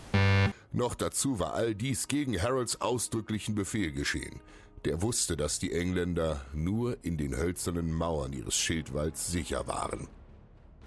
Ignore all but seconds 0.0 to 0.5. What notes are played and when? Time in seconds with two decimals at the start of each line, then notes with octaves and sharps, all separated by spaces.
0.14 G2